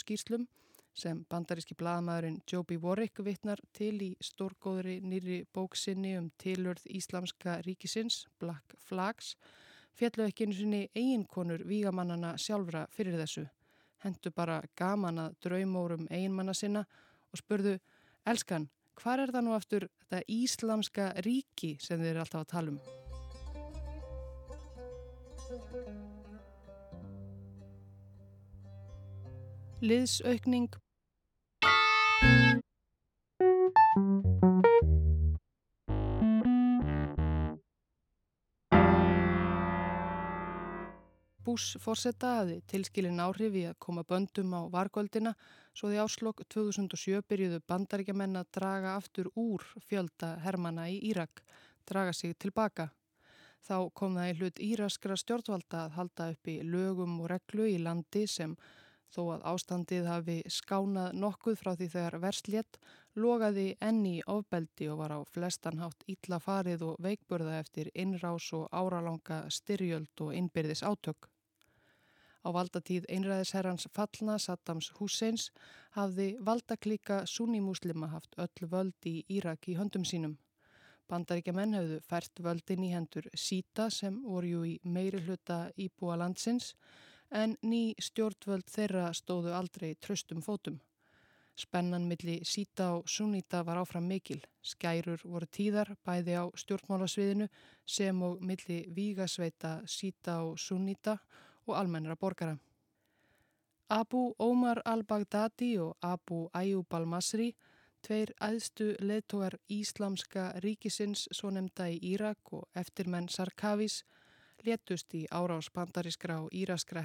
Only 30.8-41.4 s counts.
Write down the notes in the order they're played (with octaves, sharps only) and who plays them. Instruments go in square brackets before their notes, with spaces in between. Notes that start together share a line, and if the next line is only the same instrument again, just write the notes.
[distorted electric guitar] A4 [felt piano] C#6 F6 B6 [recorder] D#6
[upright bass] B1 B2 [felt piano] A#3 C4 [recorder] G#6
[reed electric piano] F#4
A5
G3
F#2
F#3
A#4
D#2
[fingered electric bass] G#1
A3
B3
D2
D#2
[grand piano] G#1 F2 G3 F5